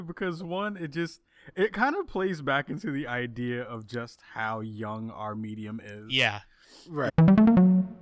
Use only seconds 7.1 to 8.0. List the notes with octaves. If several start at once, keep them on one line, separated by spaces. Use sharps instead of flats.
E3
G3
A3
A#3
F#3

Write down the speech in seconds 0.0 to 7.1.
Because one, it just it kind of plays back into the idea of just how young our medium is. yeah, Right.